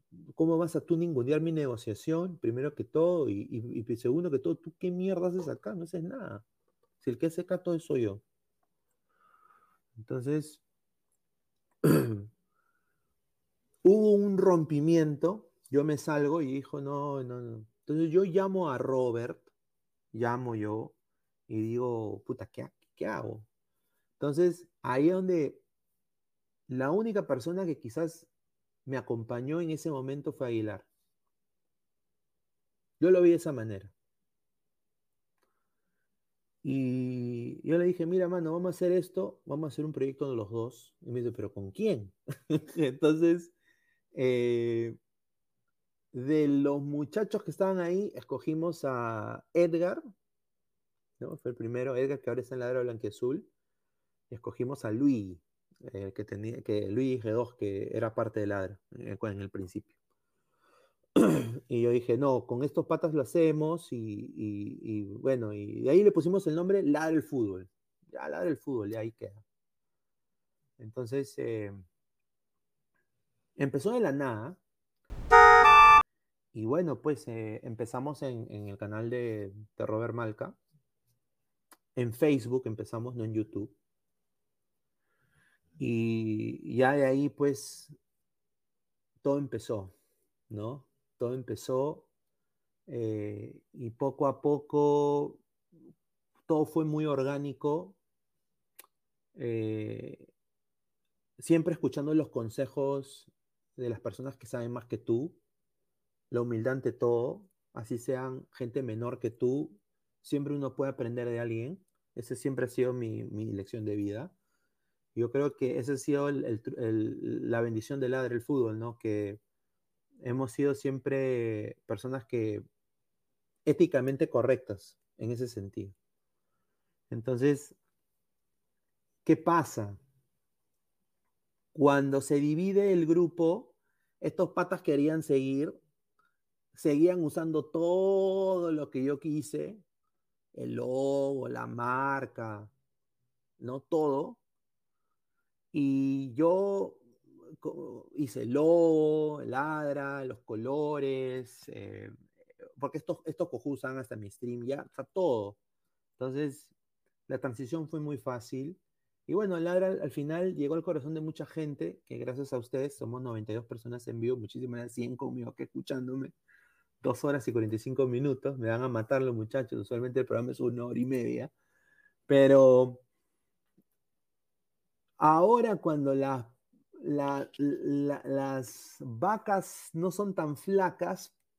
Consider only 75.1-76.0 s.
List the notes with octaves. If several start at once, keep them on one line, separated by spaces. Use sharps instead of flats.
G#4 A#4 F#5
A5 D6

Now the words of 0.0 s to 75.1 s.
¿cómo vas a tú ningunear mi negociación? Primero que todo, y, y- y segundo que todo, ¿tú qué mierda haces acá? No haces nada. Si el que hace acá todo soy yo. Entonces, hubo un rompimiento, yo me salgo y dijo, no, no, no. Entonces yo llamo a Robert, llamo yo, y digo, puta, ¿qué, qué hago? Entonces, ahí es donde la única persona que quizás me acompañó en ese momento fue Aguilar. Yo lo vi de esa manera. Y yo le dije, mira, mano, vamos a hacer esto, vamos a hacer un proyecto de los dos. Y me dice, pero ¿con quién? Entonces, Eh, de los muchachos que estaban ahí, escogimos a Edgar, ¿no? Fue el primero, Edgar, que ahora está en la era blanquiazul. Y escogimos a Luis, eh, que tenía, que Luis G2, que era parte del ladra en el principio. y yo dije, no, con estos patas lo hacemos y, bueno, y de ahí le pusimos el nombre Ladra el Fútbol. Ya Ladra el Fútbol, ya ahí queda. Entonces, eh, empezó de la nada